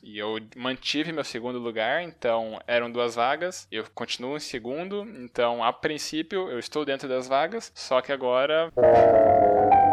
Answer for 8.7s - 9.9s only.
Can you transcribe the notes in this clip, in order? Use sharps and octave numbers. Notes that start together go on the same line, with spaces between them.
B2
A#2 D#5
F5
E5
A2 E5
F5
G#2 F5
F#5
G5